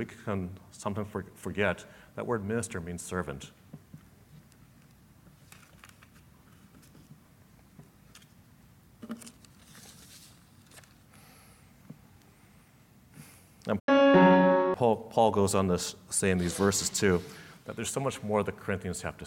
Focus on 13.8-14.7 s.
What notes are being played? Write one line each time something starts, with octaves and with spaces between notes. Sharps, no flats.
C#4
F#3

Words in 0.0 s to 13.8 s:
can sometimes forget, that word minister means servant. And